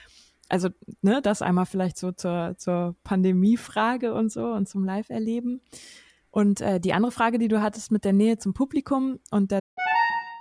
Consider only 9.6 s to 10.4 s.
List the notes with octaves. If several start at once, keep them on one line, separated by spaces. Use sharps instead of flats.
F#5
A5
A#5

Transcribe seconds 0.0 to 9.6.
Also, ne, das einmal vielleicht so zur, zur Pandemiefrage und so und zum Live-Erleben. Und äh, die andere Frage, die du hattest mit der Nähe zum Publikum und der